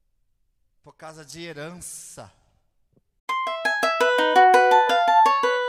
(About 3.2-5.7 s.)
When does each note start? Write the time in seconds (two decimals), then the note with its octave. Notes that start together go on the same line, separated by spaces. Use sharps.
3.29 C6
3.47 E5
3.65 G#5
3.83 E5
4.00 B4
4.18 D#4
4.36 F#4
4.54 B4
4.71 A5
4.89 F5
5.08 A5
5.26 C#5
5.43 B4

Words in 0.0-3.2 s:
Por causa de herança.